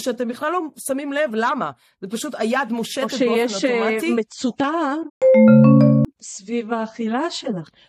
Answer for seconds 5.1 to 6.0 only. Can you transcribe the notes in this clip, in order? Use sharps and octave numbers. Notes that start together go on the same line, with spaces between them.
C5
A3
C#3
C#4
D5